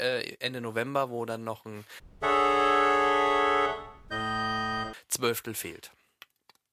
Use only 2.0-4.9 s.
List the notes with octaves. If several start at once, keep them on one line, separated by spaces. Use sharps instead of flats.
D3 G#4 A4 C#5 E5 F#5
A2 D#5 G6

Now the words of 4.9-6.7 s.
Zwölftel fehlt.